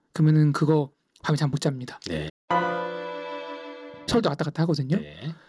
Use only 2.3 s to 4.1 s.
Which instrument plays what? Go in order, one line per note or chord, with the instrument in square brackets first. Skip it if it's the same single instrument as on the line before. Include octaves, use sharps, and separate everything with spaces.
[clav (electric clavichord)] F3 [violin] D4 E4 [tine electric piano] B4 [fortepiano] B5